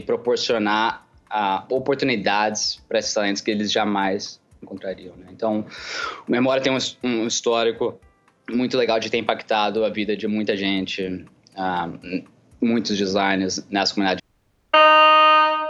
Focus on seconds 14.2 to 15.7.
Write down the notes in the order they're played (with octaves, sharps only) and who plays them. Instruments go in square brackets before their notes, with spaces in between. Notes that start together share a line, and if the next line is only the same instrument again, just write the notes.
[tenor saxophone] D#4